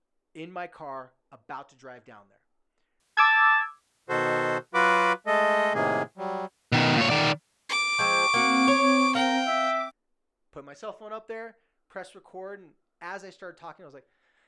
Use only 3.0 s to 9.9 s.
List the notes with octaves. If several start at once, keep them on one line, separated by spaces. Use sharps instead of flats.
A5 D6 E6 G#6
B2 D#3 F#4 A4 C5
F#3 F4 F#4 B4 B5 D6
G#3 A3 A4 D#5
A2 C3 D#3 A#3 G#4
F#3 G3
B2 D#3
A#2 C#5
D#3 D5
D6
F3 G#3 C4 C#6
A#3 C4 F#4
C#5
A#4 F5 G5
E5 D6